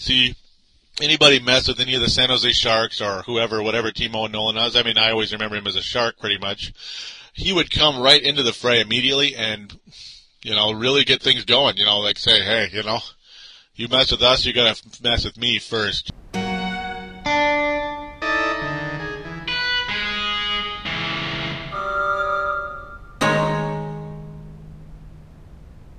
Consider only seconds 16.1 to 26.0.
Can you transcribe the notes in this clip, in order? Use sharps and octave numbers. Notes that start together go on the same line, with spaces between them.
F#3 A#3 F#5
D4
D#4 E4 A4 D5 D#5
D3 D#3
G#4
E3
B4
G#3 G#4
C#2 E3
F#3 G3 C#5 D6 D#6 F6
D#3 G#3 D#4 C#5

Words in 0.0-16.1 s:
see anybody mess with any of the San Jose Sharks or whoever, whatever team Owen Nolan was, I mean, I always remember him as a Shark pretty much. He would come right into the fray immediately and, you know, really get things going. You know, like say, hey, you know, you mess with us, you're gonna mess with me first.